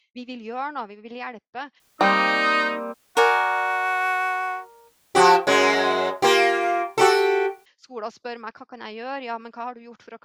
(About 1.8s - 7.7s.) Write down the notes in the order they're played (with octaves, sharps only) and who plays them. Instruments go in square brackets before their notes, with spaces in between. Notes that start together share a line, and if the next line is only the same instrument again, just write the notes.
[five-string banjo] G3 [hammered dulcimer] A#3 C4 [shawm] D#4 [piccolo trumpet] D#6
[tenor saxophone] F#4 [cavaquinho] A#4 D5 G#5
[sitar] F3 F#4 G4
F#2 F#3 G#3
A#3 F4 G4
F#4 G4 A4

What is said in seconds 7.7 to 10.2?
Skolen spør meg hva kan jeg gjøre, ja, men hva har du gjort for å